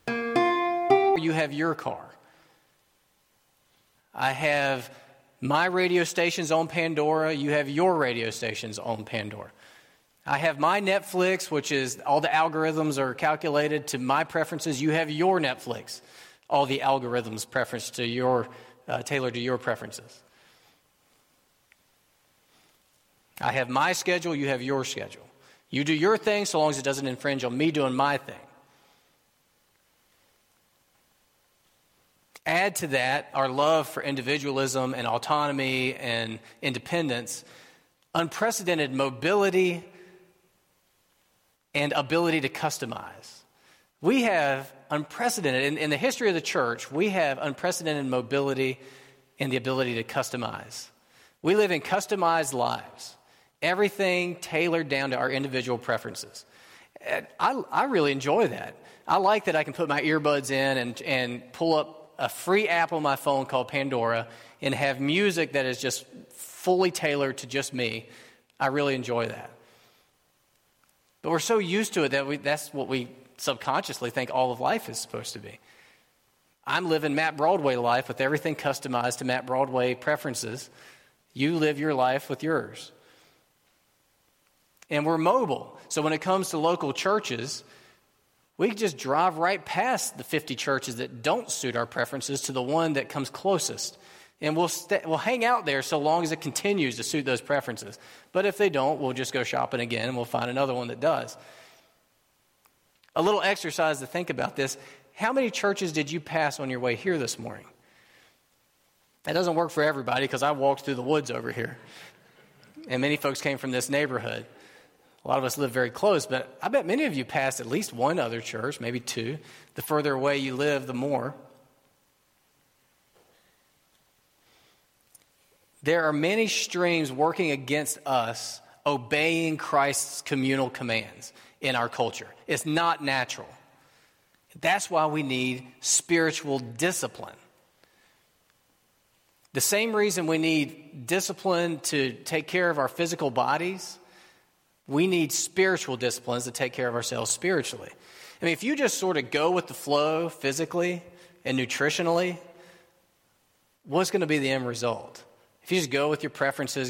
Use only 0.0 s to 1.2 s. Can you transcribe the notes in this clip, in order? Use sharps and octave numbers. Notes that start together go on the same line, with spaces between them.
A#3
F4
G4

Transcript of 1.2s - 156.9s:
you have your car. I have my radio station's on Pandora, you have your radio station's on Pandora. I have my Netflix, which is all the algorithms are calculated to my preferences. You have your Netflix, all the algorithms preference to your uh, tailored to your preferences. I have my schedule, you have your schedule. You do your thing so long as it doesn't infringe on me doing my thing. Add to that our love for individualism and autonomy and independence, unprecedented mobility and ability to customize. We have unprecedented, in, in, the history of the church, we have unprecedented mobility and the ability to customize. We live in customized lives, everything tailored down to our individual preferences. I, I really enjoy that. I like that I can put my earbuds in and, and pull up a free app on my phone called Pandora and have music that is just fully tailored to just me, I really enjoy that. But we're so used to it that we, that's what we subconsciously think all of life is supposed to be. I'm living Matt Broadway life with everything customized to Matt Broadway preferences. You live your life with yours. And we're mobile. So when it comes to local churches, We just drive right past the 50 churches that don't suit our preferences to the one that comes closest. And we'll, st- we'll hang out there so long as it continues to suit those preferences. But if they don't, we'll just go shopping again and we'll find another one that does. A little exercise to think about this. How many churches did you pass on your way here this morning? That doesn't work for everybody because I walked through the woods over here. And many folks came from this neighborhood. A lot of us live very close, but I bet many of you passed at least one other church, maybe two. The further away you live, the more. There are many streams working against us obeying Christ's communal commands in our culture. It's not natural. That's why we need spiritual discipline. The same reason we need discipline to take care of our physical bodies, we need spiritual disciplines to take care of ourselves spiritually. I mean, if you just sort of go with the flow physically and nutritionally, what's going to be the end result? If you just go with your preferences,